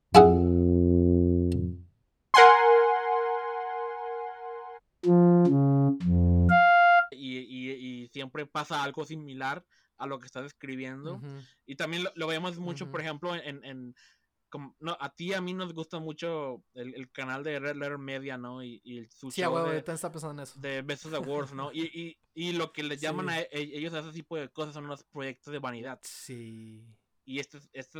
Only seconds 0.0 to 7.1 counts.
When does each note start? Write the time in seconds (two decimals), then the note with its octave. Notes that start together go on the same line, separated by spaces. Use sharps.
0.15 F2 E4 G#4 F#5
2.34 A#4 F#5 G#5 C6
5.05 F3
5.47 C#3
6.02 F2
6.50 F5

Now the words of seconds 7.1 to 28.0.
y, y- y siempre pasa algo similar a lo que estás escribiendo. Y también lo, lo vemos mucho, por ejemplo, en... en- como- no, a ti y a mí nos gusta mucho el, el canal de Red Letter Media, ¿no? Y, y el, su Sí, a show huevo, de, está pensando en eso. de Best of the Worst, ¿no? Y, y, y lo que le llaman Sí. a e- ellos a ese tipo de cosas son los proyectos de vanidad. Sí. Y esto es, esto